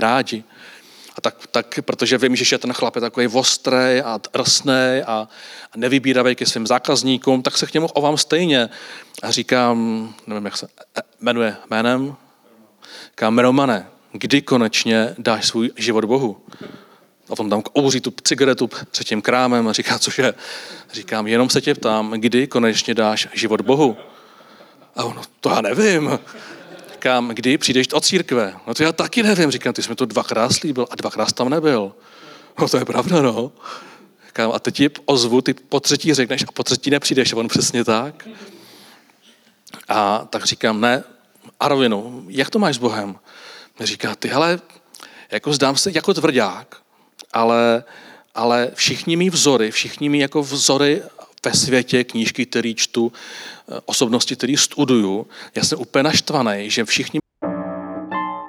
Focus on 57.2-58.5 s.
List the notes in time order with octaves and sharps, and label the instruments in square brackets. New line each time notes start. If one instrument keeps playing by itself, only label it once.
[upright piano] A#1 F#2 D4
B1
[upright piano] B1 A6 [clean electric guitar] A5 C6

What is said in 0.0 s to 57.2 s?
rádi. A tak, tak, protože vím, že ten chlap je takový ostrý a drsný a, a nevybíravý ke svým zákazníkům, tak se k němu ovám stejně. A říkám, nevím, jak se e, jmenuje jménem, říkám, Romane, kdy konečně dáš svůj život Bohu? A on tam kouří tu cigaretu před tím krámem a říká, cože? Říkám, jenom se tě ptám, kdy konečně dáš život Bohu? A ono, to já nevím. Říkám, kdy přijdeš od církve? No to já taky nevím. Říkám, ty jsi mi to dvakrát slíbil a dvakrát tam nebyl. No to je pravda, no. Říkám, a teď ti ozvu, ty po třetí řekneš a po třetí nepřijdeš. A on přesně tak. A tak říkám, ne, Arvinu, jak to máš s Bohem? Mě říká, ty hele, jako zdám se jako tvrdák, ale, ale všichni mý vzory, všichni mý jako vzory ve světě, knížky, které čtu, eh, osobnosti, které studuju, já jsem úplně naštvaný, že všichni